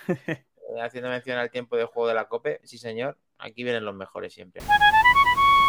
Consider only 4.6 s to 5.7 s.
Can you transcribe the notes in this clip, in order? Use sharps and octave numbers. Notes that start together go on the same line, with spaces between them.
G#5
G#5
A5
B5
C#6
B5
C#6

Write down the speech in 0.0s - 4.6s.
Eh, Haciendo mención al tiempo de juego de la COPE. Sí, señor. Aquí vienen los mejores siempre.